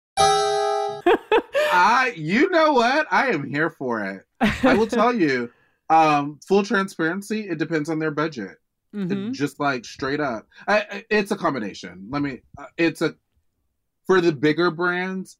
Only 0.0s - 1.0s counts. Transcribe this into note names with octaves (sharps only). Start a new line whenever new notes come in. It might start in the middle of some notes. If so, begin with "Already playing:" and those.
G#4 E5 G5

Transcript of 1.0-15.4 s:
I, you know what? I am here for it. I will tell you, um, full transparency, it depends on their budget. Mm-hmm. Just like straight up, I, it's a combination. Let me. Uh, it's a for the bigger brands.